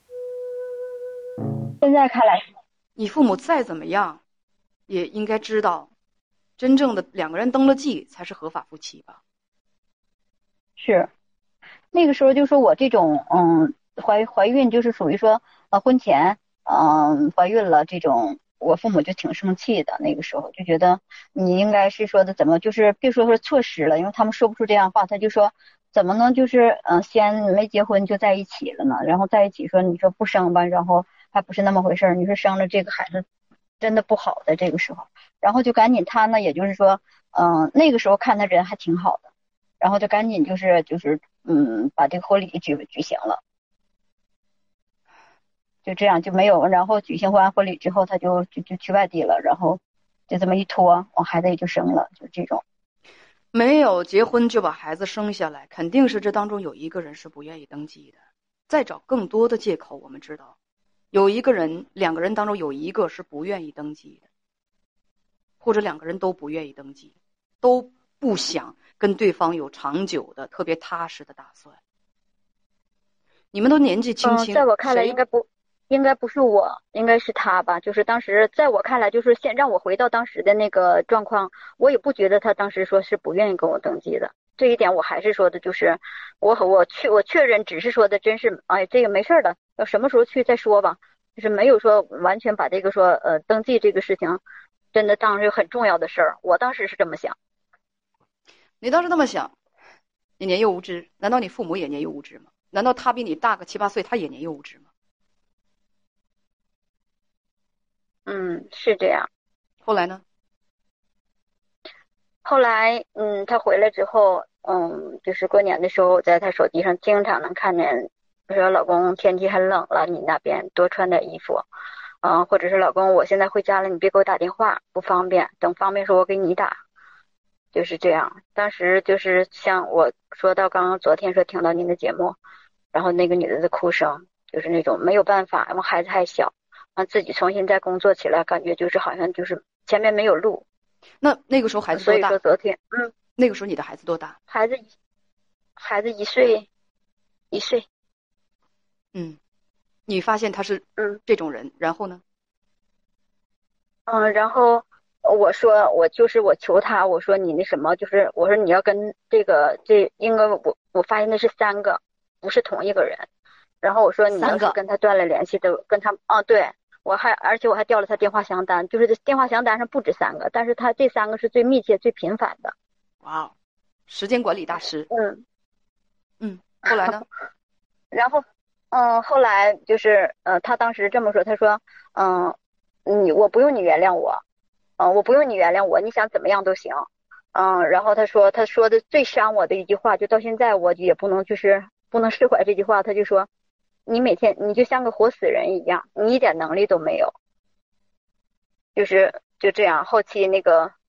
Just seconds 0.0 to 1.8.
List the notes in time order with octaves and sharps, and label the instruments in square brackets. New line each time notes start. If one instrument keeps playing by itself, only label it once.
[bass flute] B4
[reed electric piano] A2 C#3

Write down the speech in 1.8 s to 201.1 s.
现在看来，你父母再怎么样，也应该知道。真正的两个人登了记才是合法夫妻吧？是，那个时候就说我这种嗯怀怀孕就是属于说呃婚前嗯怀孕了这种，我父母就挺生气的。那个时候就觉得你应该是说的怎么就是别说说错失了，因为他们说不出这样话，他就说怎么能就是嗯先没结婚就在一起了呢？然后在一起说你说不生吧，然后还不是那么回事儿，你说生了这个孩子。真的不好的这个时候，然后就赶紧他呢，也就是说，嗯，那个时候看他人还挺好的，然后就赶紧就是就是嗯，把这个婚礼举举行了，就这样就没有，然后举行完婚礼之后，他就就就去外地了，然后就这么一拖，我孩子也就生了，就这种，没有结婚就把孩子生下来，肯定是这当中有一个人是不愿意登记的，再找更多的借口，我们知道有一个人，两个人当中有一个是不愿意登记的，或者两个人都不愿意登记，都不想跟对方有长久的、特别踏实的打算。你们都年纪轻轻，在我看来应该不，应该不是我，应该是他吧。就是当时在我看来，就是先让我回到当时的那个状况，我也不觉得他当时说是不愿意跟我登记的。这一点我还是说的，就是我我确我确认，只是说的真是，哎，这个没事的，要什么时候去再说吧。就是没有说完全把这个说呃登记这个事情，真的当是很重要的事儿。我当时是这么想。你当时那么想，你年幼无知，难道你父母也年幼无知吗？难道他比你大个七八岁，他也年幼无知吗？嗯，是这样。后来呢？后来，嗯，他回来之后，嗯，就是过年的时候，我在他手机上经常能看见，说老公天气很冷了，你那边多穿点衣服，嗯，或者是老公我现在回家了，你别给我打电话，不方便，等方便时候我给你打，就是这样。当时就是像我说到刚刚昨天说听到您的节目，然后那个女的的哭声，就是那种没有办法，因为孩子还小，完自己重新再工作起来，感觉就是好像就是前面没有路。那那个时候孩子多大所以说？昨天，嗯，那个时候你的孩子多大？孩子一孩子一岁，一岁，嗯，你发现他是嗯这种人，然后呢？嗯，然后我说我就是我求他，我说你那什么，就是我说你要跟这个这应该我我发现那是三个，不是同一个人。然后我说你要是跟他断了联系的，跟他啊，对我还而且我还调了他电话详单，就是这电话详单上不止三个，但是他这三个是最密切、最频繁的。哇哦，时间管理大师。嗯，嗯，后来呢？然后，嗯，后来就是，呃，他当时这么说，他说，嗯，你我不用你原谅我，嗯，我不用你原谅我，你想怎么样都行，嗯，然后他说，他说的最伤我的一句话，就到现在我也不能就是不能释怀这句话，他就说，你每天你就像个活死人一样，你一点能力都没有，就是就这样，后期那个，